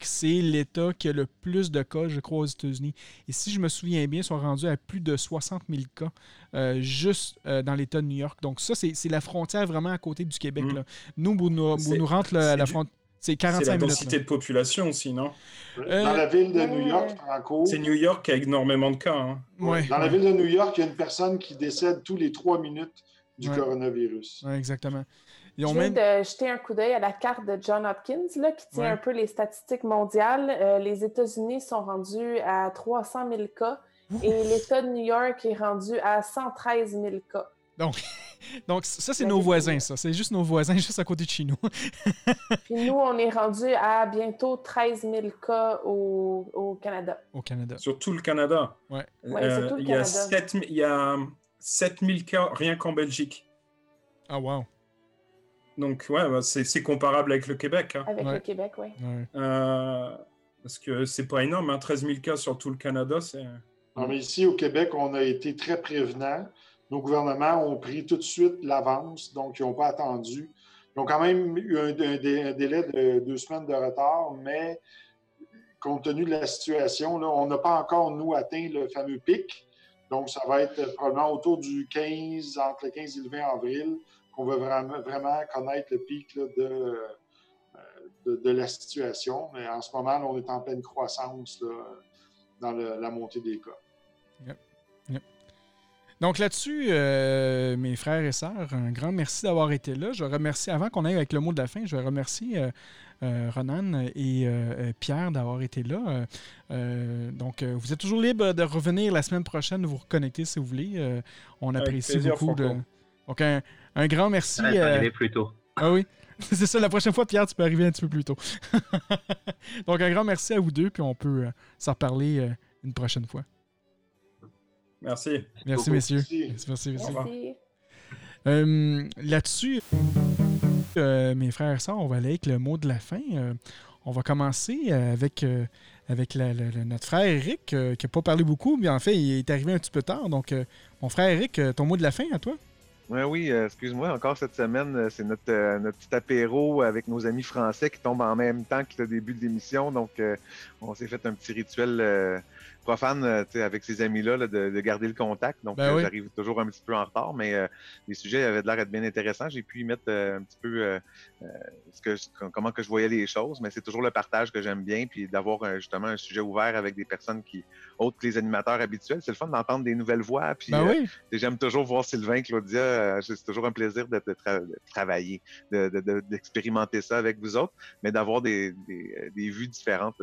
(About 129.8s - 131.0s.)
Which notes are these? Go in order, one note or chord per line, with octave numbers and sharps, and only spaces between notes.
F#2 D3 D#3
D3 F#3
D#3 G3
D3 F#3